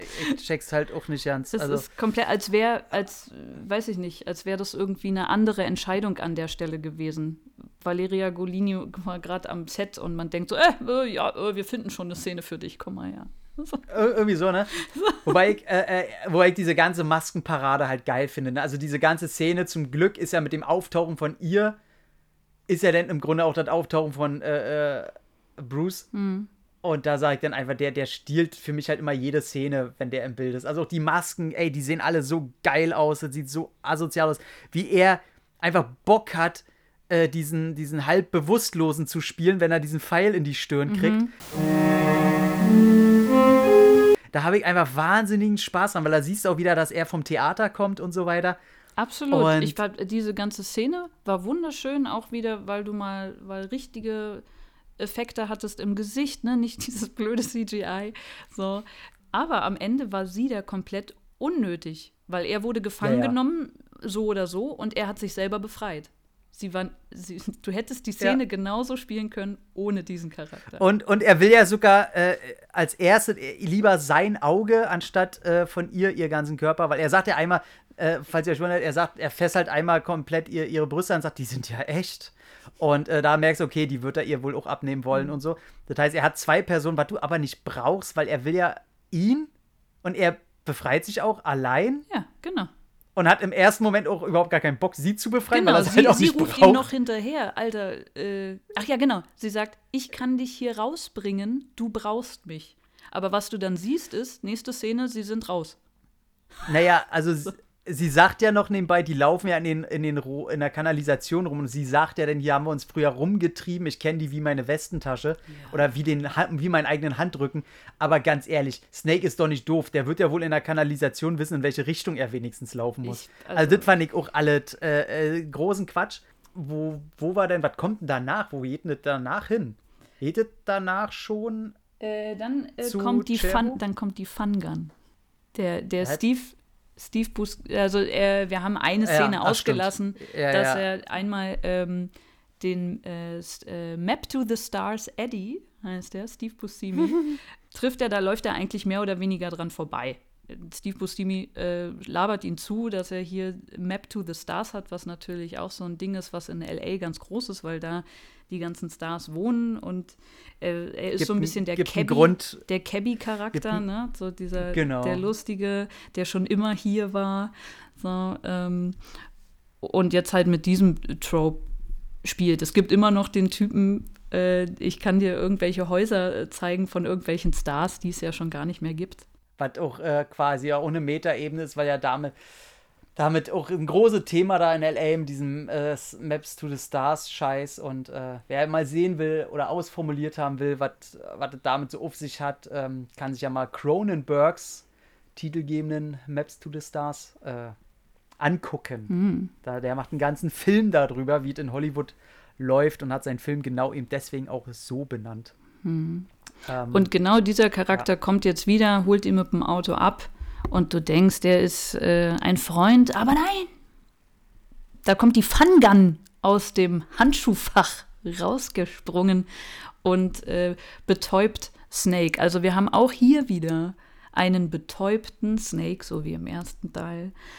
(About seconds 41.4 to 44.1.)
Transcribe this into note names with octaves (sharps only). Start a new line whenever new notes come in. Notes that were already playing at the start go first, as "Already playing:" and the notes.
D#3 F#3
A3
C4
G#4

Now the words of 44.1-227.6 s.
Da habe ich einfach wahnsinnigen Spaß dran, weil da siehst du auch wieder, dass er vom Theater kommt und so weiter. Absolut. Und- ich fand, diese ganze Szene war wunderschön, auch wieder, weil du mal, weil richtige Effekte hattest im Gesicht, ne? Nicht dieses blöde CGI. So. Aber am Ende war sie da komplett unnötig, weil er wurde gefangen Ja, ja. genommen, so oder so, und er hat sich selber befreit. Sie waren, sie, du hättest die Szene Ja. genauso spielen können ohne diesen Charakter. Und, und er will ja sogar äh, als erstes lieber sein Auge anstatt äh, von ihr ihr ganzen Körper, weil er sagt ja einmal, äh, falls ihr euch wundert, er sagt, er fesselt einmal komplett ihr, ihre Brüste an und sagt, die sind ja echt. Und äh, da merkst du, okay, die wird er ihr wohl auch abnehmen wollen und so. Das heißt, er hat zwei Personen, was du aber nicht brauchst, weil er will ja ihn und er befreit sich auch allein ja, genau. und hat im ersten Moment auch überhaupt gar keinen Bock, sie zu befreien, Genau, weil er sie, halt auch sie nicht ruft braucht. ihm noch hinterher, Alter. Äh, ach ja, genau. Sie sagt, ich kann dich hier rausbringen, du brauchst mich. Aber was du dann siehst, ist, nächste Szene, sie sind raus. Naja, also sie sagt ja noch nebenbei, die laufen ja in, den, in, den, in der Kanalisation rum und sie sagt ja, denn hier haben wir uns früher rumgetrieben, ich kenne die wie meine Westentasche oder wie, den, wie meinen eigenen Handrücken. Aber ganz ehrlich, Snake ist doch nicht doof, der wird ja wohl in der Kanalisation wissen, in welche Richtung er wenigstens laufen muss. Ich- also, also- das fand ich auch alles äh, äh, großen Quatsch. Wo, wo war denn, was kommt denn danach? Wo geht denn das danach hin? Geht das danach schon? Äh, dann, äh, kommt die? Fun, dann kommt die Fun Gun. Der, der? Steve, Steve Bus, also äh, wir haben eine Ja, Szene ach, ausgelassen. Ja, dass ja. er einmal ähm, den äh, äh, Map to the Stars Eddie, heißt der, Steve Buscemi, trifft er, da läuft er eigentlich mehr oder weniger dran vorbei. Steve Buscemi äh, labert ihn zu, dass er hier Map to the Stars hat, was natürlich auch so ein Ding ist, was in LA ganz groß ist, weil da die ganzen Stars wohnen und äh, er ist Gibt so ein bisschen der Cabby, der Gibt Cabby-Charakter, n- ne? So dieser, Genau. der Lustige, der schon immer hier war. So, ähm, und jetzt halt mit diesem Trope spielt. Es gibt immer noch den Typen, äh, ich kann dir irgendwelche Häuser äh, zeigen von irgendwelchen Stars, die es ja schon gar nicht mehr gibt. Was auch äh, quasi ja ohne Metaebene ist, weil ja damit, damit auch ein großes Thema da in LA mit diesem äh, Maps to the Stars Scheiß und äh, wer mal sehen will oder ausformuliert haben will, was es damit so auf sich hat, ähm, kann sich ja mal Cronenbergs titelgebenden Maps to the Stars äh, angucken. Da, der macht einen ganzen Film darüber, wie es in Hollywood läuft und hat seinen Film genau eben deswegen auch so benannt. Ähm, und genau dieser Charakter ja. kommt jetzt wieder, holt ihn mit dem Auto ab und du denkst, der ist äh, ein Freund, aber nein! Da kommt die Fun Gun aus dem Handschuhfach rausgesprungen und äh, betäubt Snake. Also wir haben auch hier wieder einen betäubten Snake, so wie im ersten Teil.